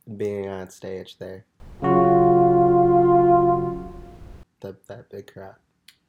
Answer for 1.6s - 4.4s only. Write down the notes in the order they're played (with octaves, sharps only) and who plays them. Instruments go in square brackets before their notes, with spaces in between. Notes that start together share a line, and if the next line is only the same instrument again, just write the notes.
[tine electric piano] C#3 F#3 F#4 [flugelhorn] F4